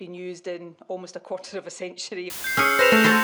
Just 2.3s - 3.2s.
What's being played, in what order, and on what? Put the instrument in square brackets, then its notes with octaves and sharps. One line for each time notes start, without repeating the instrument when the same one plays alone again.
[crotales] G6 C7
[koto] C#4 G#4 [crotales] E6 F6 C#7
[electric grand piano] B4 C5 [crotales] A#6 E7 F7
[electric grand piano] A3 [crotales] F#6 G6
[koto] F#4 C5 A5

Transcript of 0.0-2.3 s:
been used in almost a quarter of a century